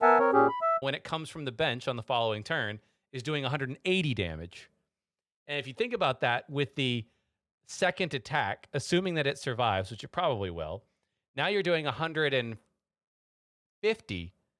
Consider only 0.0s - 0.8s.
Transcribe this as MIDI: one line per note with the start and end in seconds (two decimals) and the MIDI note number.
0.02 0.18 59
0.02 0.18 70
0.02 0.18 76
0.02 0.18 78
0.02 0.18 80
0.02 0.18 81
0.19 0.31 60
0.19 0.31 70
0.19 0.31 73
0.33 0.47 46
0.33 0.47 61
0.33 0.47 67
0.33 0.47 68
0.48 0.59 83
0.62 0.77 76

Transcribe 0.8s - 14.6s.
when it comes from the bench on the following turn is doing 180 damage. And if you think about that with the second attack, assuming that it survives, which it probably will, now you're doing 150